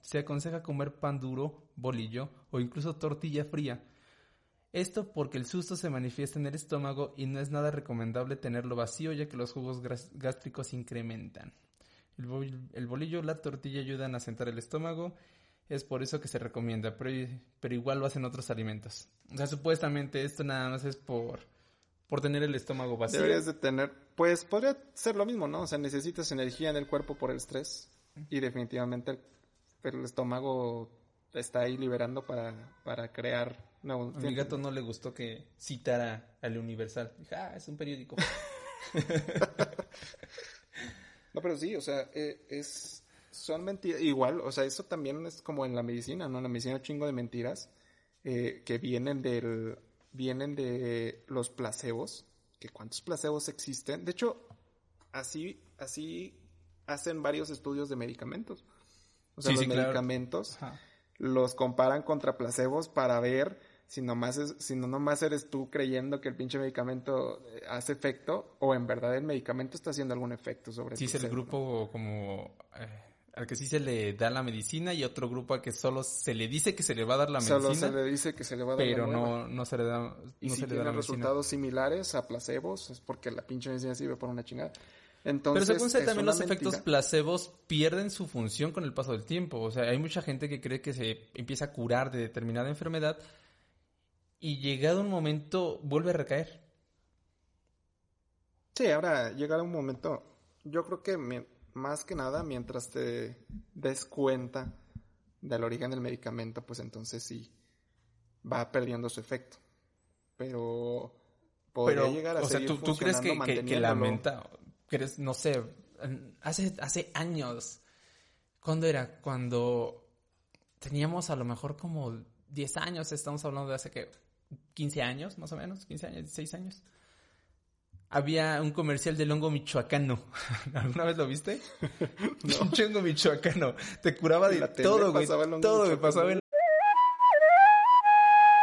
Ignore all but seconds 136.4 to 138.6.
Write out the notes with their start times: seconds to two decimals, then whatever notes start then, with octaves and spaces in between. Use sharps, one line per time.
136.53 D5
136.60 F5
136.67 D#5
136.81 G#5
136.95 B5
137.20 B5
137.32 D5
137.40 D#5
137.49 F5
137.57 G5
137.66 G#5
137.85 B5
138.03 G#5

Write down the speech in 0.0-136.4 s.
se aconseja comer pan duro, bolillo o incluso tortilla fría. Esto porque el susto se manifiesta en el estómago y no es nada recomendable tenerlo vacío ya que los jugos gástricos incrementan. El, bolillo la tortilla ayudan a sentar el estómago, es por eso que se recomienda, pero, pero igual lo hacen otros alimentos. O sea, supuestamente esto nada más es por por tener el estómago vacío. Deberías de tener, pues podría ser lo mismo, ¿no? O sea, necesitas energía en el cuerpo por el estrés y definitivamente el, estómago está ahí liberando para, para crear nuevos... A mi gato no le gustó que citara al Universal. Dije, ah, es un periódico. no, pero sí, o sea, eh, es... Son mentiras, igual, o sea, eso también es como en la medicina, ¿no? En la medicina chingo de mentiras eh, que vienen del vienen de los placebos, que cuántos placebos existen. De hecho, así, así hacen varios estudios de medicamentos. O sea, los medicamentos los comparan contra placebos para ver si nomás es, si no nomás eres tú creyendo que el pinche medicamento eh, hace efecto o en verdad el medicamento está haciendo algún efecto sobre ti. Sí, es el grupo como eh, al que sí se le da la medicina y otro grupo al que solo se le dice que se le va a dar la medicina. Solo se le dice que se le va a dar pero no, no se le da, y si tiene resultados similares a placebos, es porque la pinche medicina sirve por una chingada. Entonces, pero según se también los efectos placebos pierden su función con el paso del tiempo. O sea, hay mucha gente que cree que se empieza a curar de determinada enfermedad y llegado un momento vuelve a recaer. Sí, ahora llegado un momento, yo creo que más que nada, mientras te des cuenta del origen del medicamento, pues entonces sí va perdiendo su efecto. Pero podría llegar a o sea, ¿tú, crees que, que, la menta, no sé, hace, hace años, ¿cuándo era? Cuando teníamos a lo mejor como 10 años, estamos hablando de hace que 15 años, más o menos, 15 años, 16 años había un comercial del hongo michoacano. ¿Alguna vez lo viste? Pinche hongo michoacano. Te curaba de todo, güey. Todo, me pasaba en